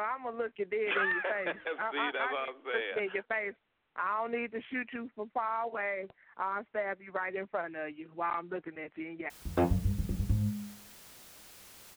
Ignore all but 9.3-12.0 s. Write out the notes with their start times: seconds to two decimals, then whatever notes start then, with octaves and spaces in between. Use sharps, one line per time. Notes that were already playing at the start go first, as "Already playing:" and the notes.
9.45 E2
9.57 F2
9.70 F#2
9.85 G2
9.98 F2
10.09 F#2
10.19 G2
10.29 G#2